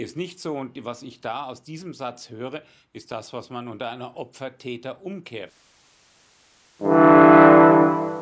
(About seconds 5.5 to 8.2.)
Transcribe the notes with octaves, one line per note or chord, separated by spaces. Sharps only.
G2 D3 E3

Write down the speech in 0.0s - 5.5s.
es nicht so und was ich da aus diesem Satz höre, ist das, was man unter einer Opfer-Täter-Umkehr